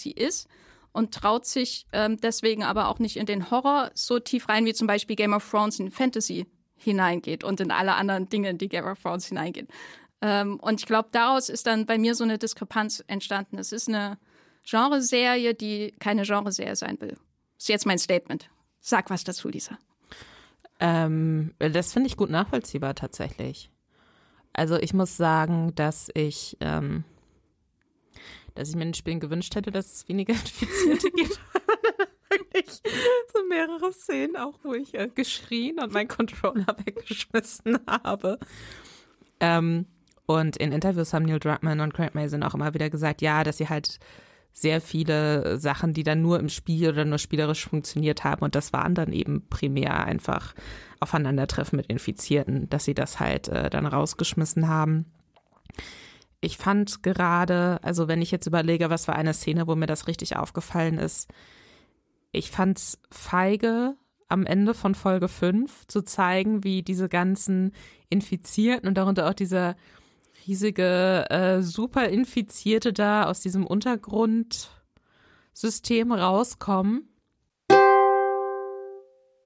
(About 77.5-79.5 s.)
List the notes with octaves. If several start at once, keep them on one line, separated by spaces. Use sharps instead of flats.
G4 C5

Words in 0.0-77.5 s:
sie ist und traut sich ähm, deswegen aber auch nicht in den Horror so tief rein, wie zum Beispiel Game of Thrones in Fantasy hineingeht und in alle anderen Dinge, in die Game of Thrones hineingeht. Ähm, und ich glaube, daraus ist dann bei mir so eine Diskrepanz entstanden. Es ist eine Genreserie, die keine Genreserie sein will. Ist jetzt mein Statement. Sag was dazu, Lisa. Ähm, das finde ich gut nachvollziehbar tatsächlich. Also ich muss sagen, dass ich ähm, dass ich mir in den Spielen gewünscht hätte, dass es weniger Infizierte gibt. Wirklich so mehrere Szenen, auch wo ich äh, geschrien und meinen Controller weggeschmissen habe. Ähm, und in Interviews haben Neil Druckmann und Craig Mason auch immer wieder gesagt, ja, dass sie halt sehr viele Sachen, die dann nur im Spiel oder nur spielerisch funktioniert haben. Und das waren dann eben primär einfach Aufeinandertreffen mit Infizierten, dass sie das halt äh, dann rausgeschmissen haben ich fand gerade, also wenn ich jetzt überlege, was war eine Szene, wo mir das richtig aufgefallen ist, ich fand's feige, am Ende von Folge 5 zu zeigen, wie diese ganzen Infizierten und darunter auch dieser riesige äh, Superinfizierte da aus diesem Untergrundsystem rauskommen